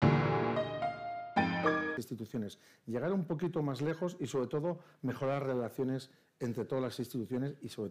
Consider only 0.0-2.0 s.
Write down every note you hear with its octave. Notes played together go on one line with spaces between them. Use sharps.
G1 D2 G2 A#2 D3 E3
D#5
F5
F2 G#2 G5 A6 D7 D#7
D#4 A#4 D6 G#6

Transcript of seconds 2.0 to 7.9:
instituciones, llegar un poquito más lejos y sobre todo mejorar relaciones entre todas las instituciones y sobre